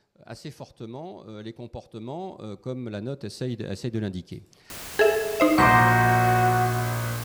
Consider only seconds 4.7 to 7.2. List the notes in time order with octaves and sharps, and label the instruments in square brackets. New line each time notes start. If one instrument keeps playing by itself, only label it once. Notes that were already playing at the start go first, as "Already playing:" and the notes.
[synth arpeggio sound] G#4 A4 E5
D#4 C5 E5
[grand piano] A#1 A#2 D6 [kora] D#4 C5 [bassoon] F#4 [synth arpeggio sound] C#6 B6